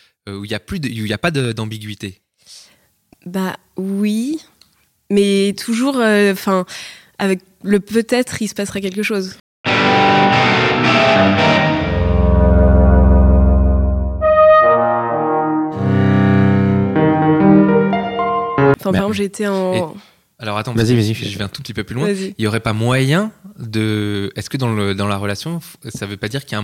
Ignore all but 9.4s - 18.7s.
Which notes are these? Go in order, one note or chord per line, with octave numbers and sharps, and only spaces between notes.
B2 D3 G3
B2 D#3 A#3 A4
A3 A#3 G4 G#4 E5
G2
D#3 A#3 B3 C#4 A#4
C2 F2
D#5
A#2
D#3
G2 C3
D#3
D#3
G3
A#4
F5
C6
C#3